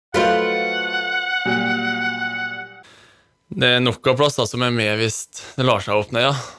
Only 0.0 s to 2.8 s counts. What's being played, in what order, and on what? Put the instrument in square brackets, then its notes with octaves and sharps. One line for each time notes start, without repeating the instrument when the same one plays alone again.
[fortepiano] F#3 A3 D#4 [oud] F4 B4 C5 [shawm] F#5
[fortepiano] A#2 F#3 G3